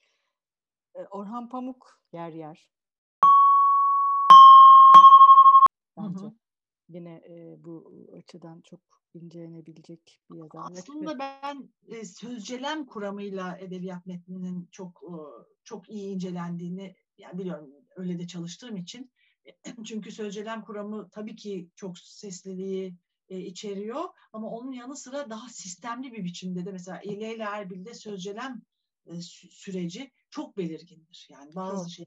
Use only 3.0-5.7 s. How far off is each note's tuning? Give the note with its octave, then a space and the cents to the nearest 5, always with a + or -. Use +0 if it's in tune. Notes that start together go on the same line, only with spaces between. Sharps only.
C#6 +10
C6 +45
C#6 -35